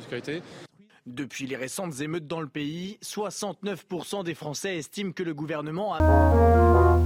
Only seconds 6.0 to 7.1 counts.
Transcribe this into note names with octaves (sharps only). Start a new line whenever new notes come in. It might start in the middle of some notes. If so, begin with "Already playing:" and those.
Already playing: E2 D#4
C#3
A#3
F4
B2